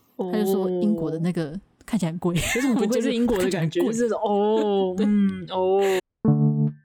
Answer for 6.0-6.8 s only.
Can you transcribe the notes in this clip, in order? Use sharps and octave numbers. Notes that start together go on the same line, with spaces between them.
D3 A3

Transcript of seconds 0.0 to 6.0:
哦”他就说：“英国的那个。”看起来很贵， 可是 我觉得是英国的感觉，就是哦， 嗯，哦，